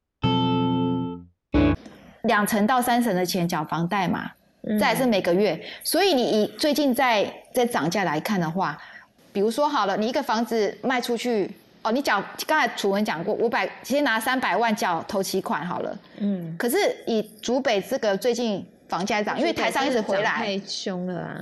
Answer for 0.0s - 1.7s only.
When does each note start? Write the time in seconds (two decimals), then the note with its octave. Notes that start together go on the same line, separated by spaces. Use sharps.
0.24 F2 B2 F#3 A4
1.54 C2 F#2 A2 E3 C#4 D4